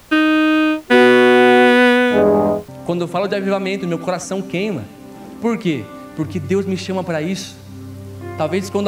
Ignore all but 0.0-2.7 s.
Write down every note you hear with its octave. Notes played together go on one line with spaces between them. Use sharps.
D#4
B3 F#4
E2 G2 G#3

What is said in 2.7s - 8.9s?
Quando eu falo de avivamento, meu coração queima. Por quê? Porque Deus me chama para isso. Talvez quando